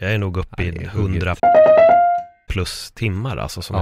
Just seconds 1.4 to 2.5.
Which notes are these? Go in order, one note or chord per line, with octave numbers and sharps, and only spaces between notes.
F5
D#5
D#5
E5
F5